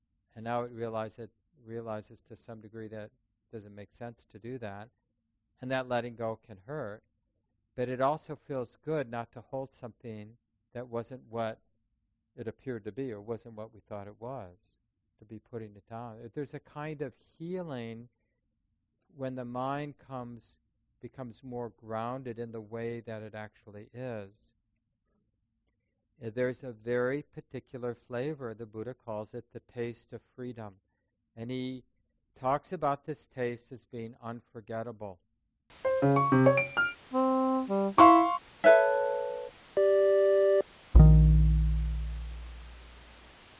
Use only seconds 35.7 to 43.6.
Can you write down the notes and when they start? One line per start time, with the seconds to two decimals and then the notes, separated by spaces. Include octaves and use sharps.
35.85 C5
36.02 C#3
36.16 C#6
36.32 C3
36.46 C#5
36.57 D7
36.77 F6
37.14 C4
37.69 G3
37.98 E4 F5 C6 C#6
38.64 A4 B4 C#5 E5
39.77 G4 D5
40.95 A#1 D#3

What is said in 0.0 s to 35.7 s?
and now it realizes, it realizes to some degree that it doesn't make sense to do that, and that letting go can hurt. But it also feels good not to hold something that wasn't what it appeared to be or wasn't what we thought it was, to be putting it down. There's a kind of healing when the mind comes becomes more grounded in the way that it actually is. Uh, there's a very particular flavor. The Buddha calls it the taste of freedom. And he talks about this taste as being unforgettable.